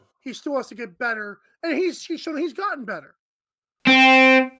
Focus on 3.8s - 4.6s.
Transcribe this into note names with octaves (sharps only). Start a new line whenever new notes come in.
C4